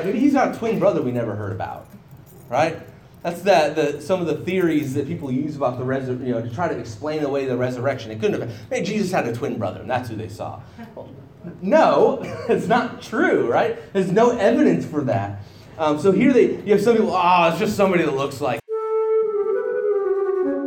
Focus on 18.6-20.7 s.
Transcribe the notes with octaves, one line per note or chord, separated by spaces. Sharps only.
A4
A4
G#4
G4
A4
B4
B4
G#4
G4
F#4
G4
F#4
F#4
C#4